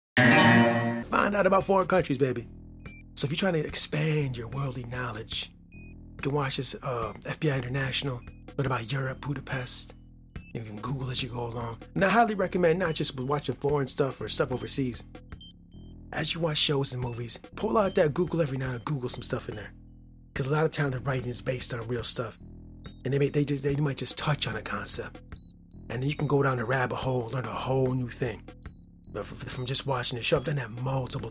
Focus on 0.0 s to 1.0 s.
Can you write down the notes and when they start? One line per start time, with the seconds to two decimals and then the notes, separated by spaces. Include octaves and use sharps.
0.18 B2
0.24 A#2
0.31 D#3
0.38 F#3
0.45 A#2